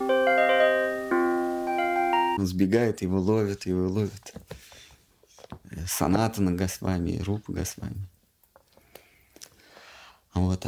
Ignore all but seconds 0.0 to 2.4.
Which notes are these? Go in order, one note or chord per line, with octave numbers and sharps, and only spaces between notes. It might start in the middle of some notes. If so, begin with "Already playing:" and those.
Already playing: C4 G4
C5
F5
D#5
C5
D#5
C4 F4
G5
F5
G5
A#5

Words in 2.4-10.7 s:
Он сбегает, его ловит, его ловит. Санатана Госвами, Рупа Госвами. Вот.